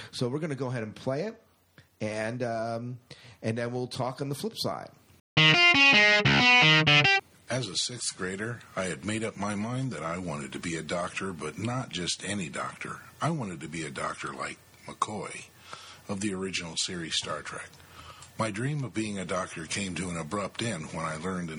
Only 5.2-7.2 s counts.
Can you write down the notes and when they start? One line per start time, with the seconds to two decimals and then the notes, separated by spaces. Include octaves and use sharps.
5.37 D#3
5.54 F4
5.75 C#4
5.94 G#3
6.25 C#2
6.40 B3
6.62 D#3
6.87 D3
7.05 G4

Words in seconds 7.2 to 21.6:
As a sixth grader, I had made up my mind that I wanted to be a doctor, but not just any doctor. I wanted to be a doctor like McCoy of the original series Star Trek. My dream of being a doctor came to an abrupt end when I learned in